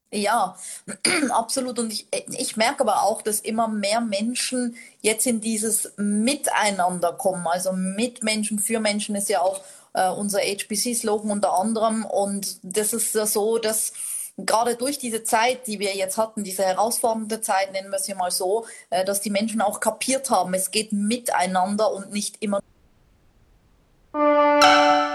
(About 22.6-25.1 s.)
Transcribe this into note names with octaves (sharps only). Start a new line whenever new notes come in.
D4
F#5 E6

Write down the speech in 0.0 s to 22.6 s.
Ja, absolut. Und ich, ich merke aber auch, dass immer mehr Menschen jetzt in dieses Miteinander kommen. Also mit Menschen, für Menschen ist ja auch äh, unser HPC-Slogan unter anderem. Und das ist ja so, dass gerade durch diese Zeit, die wir jetzt hatten, diese herausfordernde Zeit, nennen wir es hier mal so, äh, dass die Menschen auch kapiert haben, es geht miteinander und nicht immer